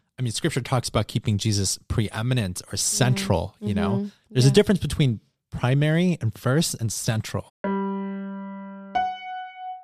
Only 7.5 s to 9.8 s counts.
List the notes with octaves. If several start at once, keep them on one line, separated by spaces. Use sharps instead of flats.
G3
F#5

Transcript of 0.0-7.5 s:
I mean, scripture talks about keeping Jesus preeminent or central, you know? There's a difference between primary and first and central.